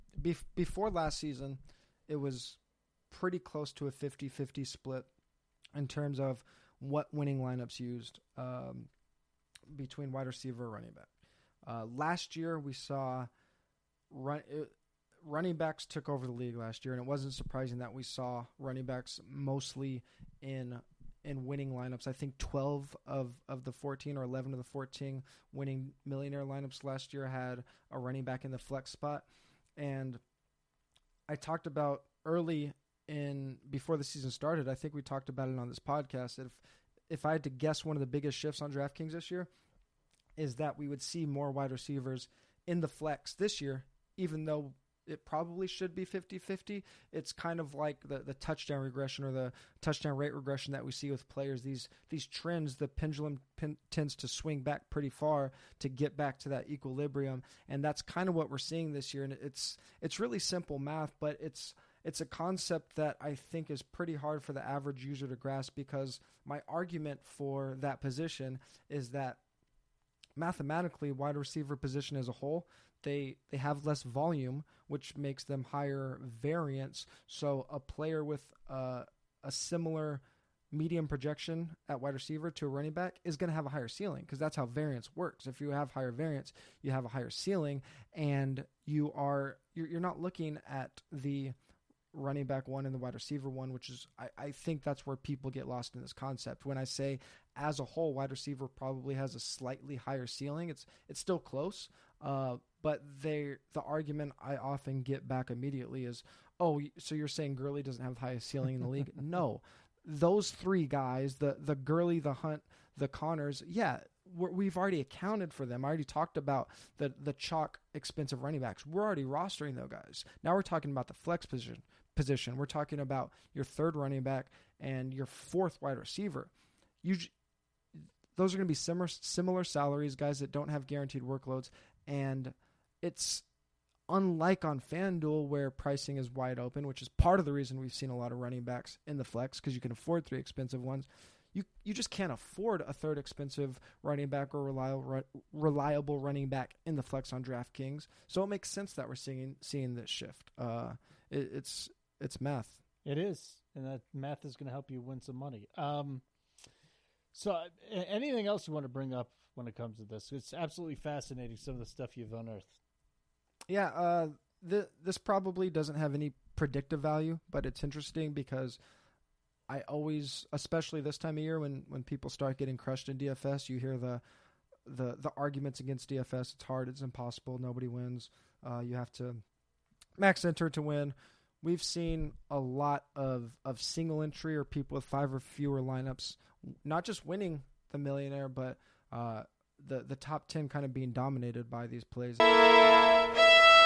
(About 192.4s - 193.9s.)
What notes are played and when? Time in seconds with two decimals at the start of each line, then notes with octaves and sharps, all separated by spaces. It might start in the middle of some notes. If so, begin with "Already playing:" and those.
Already playing: A#3 E4 A4 E5
193.34 E5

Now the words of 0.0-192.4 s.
be- before last season, it was pretty close to a 50-50 split in terms of what winning lineups used um, between wide receiver and running back. Uh, last year, we saw run. It, running backs took over the league last year, and it wasn't surprising that we saw running backs mostly in in winning lineups. I think 12 of, of the 14 or 11 of the 14 winning millionaire lineups last year had a running back in the flex spot. And I talked about early in before the season started, I think we talked about it on this podcast. If if I had to guess one of the biggest shifts on DraftKings this year is that we would see more wide receivers in the flex this year, even though it probably should be 50-50 it's kind of like the, the touchdown regression or the touchdown rate regression that we see with players. These these trends the pendulum pin, tends to swing back pretty far to get back to that equilibrium. And that's kind of what we're seeing this year. And it's it's really simple math but it's it's a concept that I think is pretty hard for the average user to grasp because my argument for that position is that mathematically wide receiver position as a whole they they have less volume which makes them higher variance. So a player with uh, a similar medium projection at wide receiver to a running back is going to have a higher ceiling because that's how variance works. If you have higher variance you have a higher ceiling and you are you're, you're not looking at the running back one and the wide receiver one, which is I, I think that's where people get lost in this concept. When I say as a whole, wide receiver probably has a slightly higher ceiling. It's it's still close, uh, but they the argument I often get back immediately is, oh, so you're saying Gurley doesn't have the highest ceiling in the league? no, those three guys, the the Gurley, the Hunt, the Conners, yeah, we've already accounted for them. I already talked about the the chalk expensive running backs. We're already rostering those guys. Now we're talking about the flex position. Position. We're talking about your third running back and your fourth wide receiver. You, those are going to be similar similar salaries, guys that don't have guaranteed workloads, and it's unlike on FanDuel where pricing is wide open, which is part of the reason we've seen a lot of running backs in the flex because you can afford three expensive ones you you just can't afford a third expensive running back or reliable reliable running back in the flex on DraftKings. So it makes sense that we're seeing seeing this shift. Uh, it, it's it's math. It is, and that math is going to help you win some money. Um, so, anything else you want to bring up when it comes to this? It's absolutely fascinating some of the stuff you've unearthed. Yeah, uh, the, this probably doesn't have any predictive value, but it's interesting because I always, especially this time of year when when people start getting crushed in DFS, you hear the the the arguments against DFS. It's hard. It's impossible. Nobody wins. Uh, you have to max enter to win. We've seen a lot of of single entry or people with five or fewer lineups, not just winning the millionaire, but uh, the the top ten kind of being dominated by these plays.